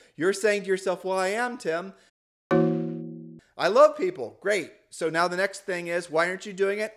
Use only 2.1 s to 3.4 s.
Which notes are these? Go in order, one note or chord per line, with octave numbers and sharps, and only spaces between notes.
E3 A#3 E4 F#4 C#5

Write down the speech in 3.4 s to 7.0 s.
I love people. Great. So now the next thing is, why aren't you doing it?